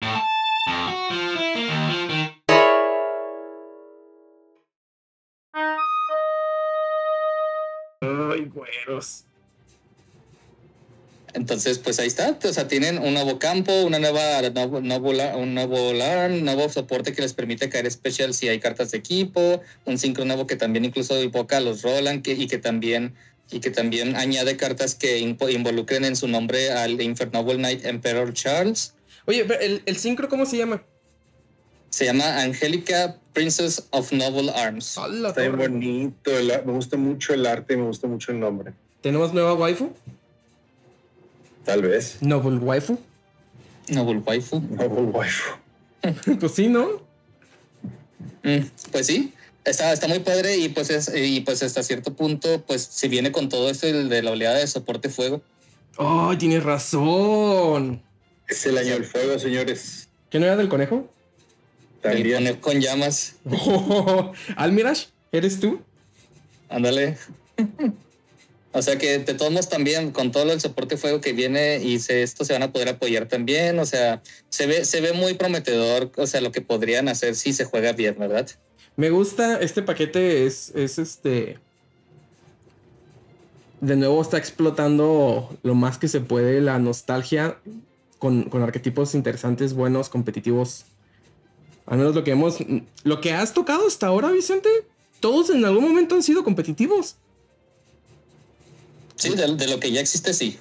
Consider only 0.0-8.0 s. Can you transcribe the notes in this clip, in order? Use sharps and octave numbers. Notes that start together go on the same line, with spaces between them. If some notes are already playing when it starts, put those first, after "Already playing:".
A2
A5
F2
F#4
F3
E4
A#3
D#2
F3
D#3
E4 G#4 A#4 C#5 D5 E5
D#4
D#6
D#5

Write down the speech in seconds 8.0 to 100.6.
Ay, güeros. Entonces, pues ahí está. O sea, tienen un nuevo campo, una nueva, nuevo, nuevo un nuevo LAN, un nuevo soporte que les permite caer especial si hay cartas de equipo, un sincro nuevo que también incluso invoca a los Roland que, y que también y que también añade cartas que involucren en su nombre al Infernoble Knight Emperor Charles. Oye, pero el, el sincro, ¿cómo se llama? Se llama Angelica Princess of Noble Arms. ¡Hala, Está bien torre! bonito. el me gusta mucho el arte, me gusta mucho el nombre. ¿Tenemos nueva waifu? Tal vez. Noble waifu. Noble Waifu. Noble Waifu. pues sí, ¿no? Mm, pues sí, está, está muy padre y pues es, y pues hasta cierto punto, pues si viene con todo esto de la oleada de soporte fuego. Oh, tienes razón. Es el año del fuego, señores. ¿Que no era del conejo? el También. poner con llamas. Oh, ¿eres tú? Ándale. O sea que de todos modos también con todo el soporte fuego que viene y se, esto se van a poder apoyar también. O sea, se ve, se ve muy prometedor. O sea, lo que podrían hacer si se juega bien, ¿verdad? Me gusta, este paquete es, es este... De nuevo está explotando lo más que se puede la nostalgia con, con arquetipos interesantes, buenos, competitivos. Al menos lo que hemos... Lo que has tocado hasta ahora, Vicente, todos en algún momento han sido competitivos. Sí, de, de lo que ya existe, sí.